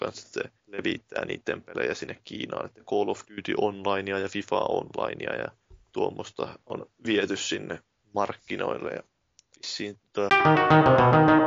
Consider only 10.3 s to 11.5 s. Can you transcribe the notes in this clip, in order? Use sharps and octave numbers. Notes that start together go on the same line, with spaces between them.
G4
D#3
F#4
D#3
C3
B2
D#3
D#3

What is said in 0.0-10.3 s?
kanssa, että se levittää niiden pelejä sinne Kiinaan, että Call of Duty Onlinea ja FIFA Onlinea ja tuommoista on viety sinne markkinoille ja vissiin